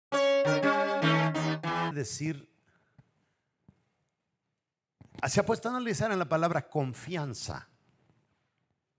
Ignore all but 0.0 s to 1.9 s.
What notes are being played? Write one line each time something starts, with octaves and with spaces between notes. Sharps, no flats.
C#4 C#5
D3 A#4
G3 C#4
D#3 A3 C#4
D#2 D#4
E2 E3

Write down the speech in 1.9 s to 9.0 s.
decir? Se ha puesto a analizar en la palabra confianza.